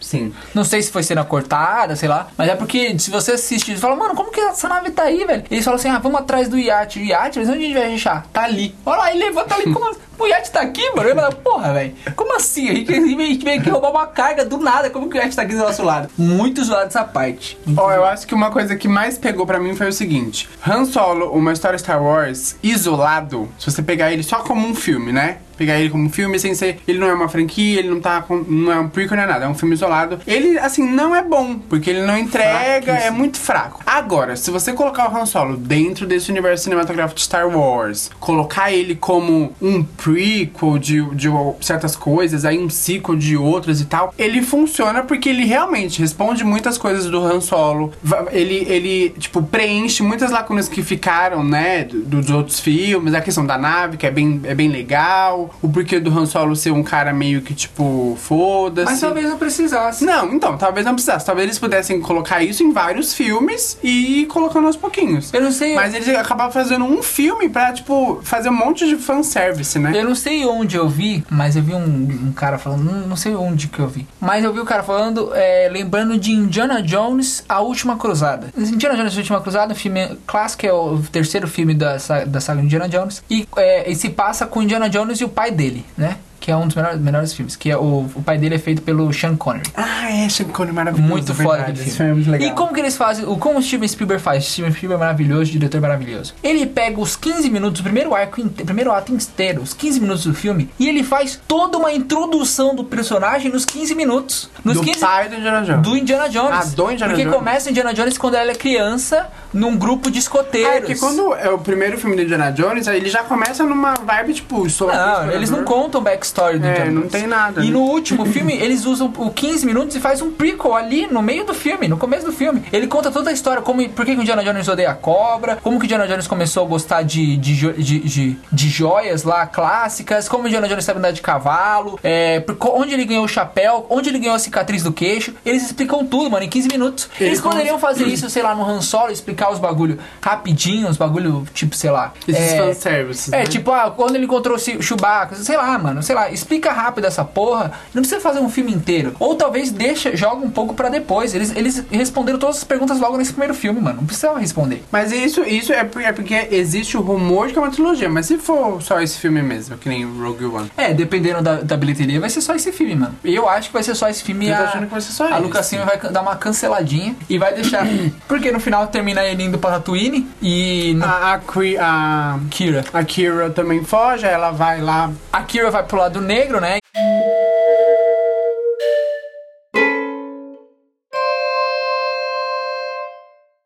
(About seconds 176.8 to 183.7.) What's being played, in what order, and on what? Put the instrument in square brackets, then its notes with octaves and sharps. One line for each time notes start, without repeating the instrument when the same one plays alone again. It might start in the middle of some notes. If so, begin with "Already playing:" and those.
[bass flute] G#3 [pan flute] E5
[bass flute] A#4
[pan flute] D5
[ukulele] C#4 A4 B4 C5
[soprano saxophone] C5 [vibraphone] D5 F5 C6